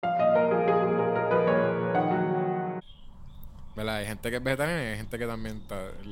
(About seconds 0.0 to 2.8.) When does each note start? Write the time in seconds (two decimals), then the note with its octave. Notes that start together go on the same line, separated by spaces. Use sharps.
0.03 F3 F5
0.19 A#2 D#5
0.35 A#2 A#4
0.51 F3 G#4
0.68 F3 G#4
0.83 A#2 G#4
0.99 A#2 A#4
1.14 F3 A#4
1.31 F3 B4
1.47 A#2 C#5
1.63 A#2
1.79 F3
1.95 D#3 F#5
2.11 F#3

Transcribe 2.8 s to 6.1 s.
¿Verdad? Hay gente que es vegetariana y hay gente que también ta-